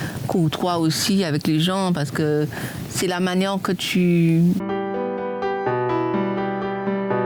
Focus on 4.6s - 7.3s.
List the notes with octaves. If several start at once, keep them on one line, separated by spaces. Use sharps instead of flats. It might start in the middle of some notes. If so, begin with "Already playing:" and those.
Already playing: A2 G3
G4
B3
B3
G4
B2
E4
G3
G4
G4
G3
B2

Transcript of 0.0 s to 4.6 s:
courtois aussi avec les gens, parce que c'est la manière que tu,